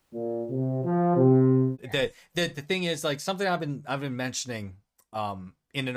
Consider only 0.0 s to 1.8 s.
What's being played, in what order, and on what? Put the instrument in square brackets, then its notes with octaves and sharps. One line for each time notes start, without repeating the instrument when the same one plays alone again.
[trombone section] A#2
C3
F3
C3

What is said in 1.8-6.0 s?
The, the the thing is like something I've been I've been mentioning um in an